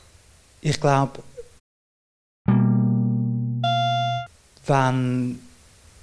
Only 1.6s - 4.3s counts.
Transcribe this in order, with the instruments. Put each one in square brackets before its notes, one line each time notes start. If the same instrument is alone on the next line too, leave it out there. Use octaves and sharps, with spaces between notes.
[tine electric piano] B2 [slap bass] G3 A#3
[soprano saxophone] F5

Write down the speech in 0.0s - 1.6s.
ich glaube,